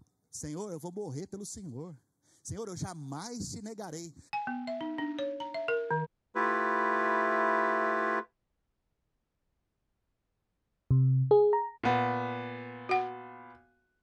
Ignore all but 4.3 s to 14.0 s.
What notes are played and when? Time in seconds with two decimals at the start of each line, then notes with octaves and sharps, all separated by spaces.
4.33 G#5
4.47 B3
4.67 E5
4.81 D#4
4.98 D4
5.19 C#5
5.40 A#5
5.54 E5
5.68 A#4
5.91 D#3
6.35 A3 E4 F4 G4 B4
10.91 C3
11.31 G#4
11.53 A#5
11.83 A#2 B3
12.89 F#4 F#5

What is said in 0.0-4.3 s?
Senhor, eu vou morrer pelo Senhor. Senhor, eu jamais te negarei.